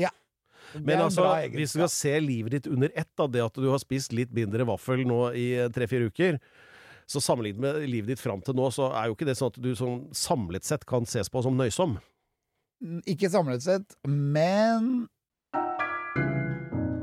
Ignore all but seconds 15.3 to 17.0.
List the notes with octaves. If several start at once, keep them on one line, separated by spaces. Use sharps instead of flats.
F4 D#5 F#5 G5 A#5 E6
D6 F6 G#6 B6 D7
C2 C#3 E3 F4 F#6 C7
F2 A#2 D#4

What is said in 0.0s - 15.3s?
Ja. Men altså, hvis du skal se livet ditt under ett, da, det at du har spist litt mindre vaffel nå i tre-fire uker, så sammenlignet med livet ditt fram til nå, så er jo ikke det sånn at du sånn samlet sett kan ses på som nøysom. Ikke samlet sett, men